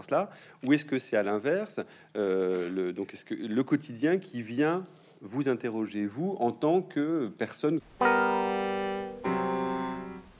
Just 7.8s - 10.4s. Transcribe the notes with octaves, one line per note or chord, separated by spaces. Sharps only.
G3 B3 A#4
C3 F#3 G3 C4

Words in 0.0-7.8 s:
cela, ou est-ce que c'est à l'inverse, donc est-ce que le quotidien qui vient vous interrogez, vous, en tant que personne